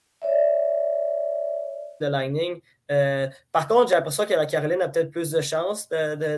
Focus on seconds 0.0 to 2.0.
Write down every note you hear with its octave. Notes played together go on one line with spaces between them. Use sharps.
C#5 D5 E5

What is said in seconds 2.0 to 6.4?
le Lightning. Euh, par contre, j'ai l'impression que la Caroline a peut-être plus de chances de, de-